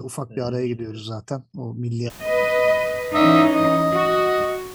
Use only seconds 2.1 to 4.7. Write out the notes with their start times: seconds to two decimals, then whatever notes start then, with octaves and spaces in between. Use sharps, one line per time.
2.21 B4 D#5
3.15 E3 C#4 D#4 E5 D#6
3.53 D#5
3.94 F#4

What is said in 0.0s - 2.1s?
ufak bir araya gidiyoruz zaten. O milli